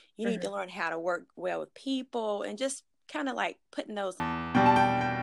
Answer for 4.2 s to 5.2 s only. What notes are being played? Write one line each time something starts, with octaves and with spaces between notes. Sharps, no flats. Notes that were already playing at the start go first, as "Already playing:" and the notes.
Already playing: E2 A5
B2 G3 G5
A5
G5
G5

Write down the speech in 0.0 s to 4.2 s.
you need mm-hmm. to learn how to work well with people and just kind of like putting those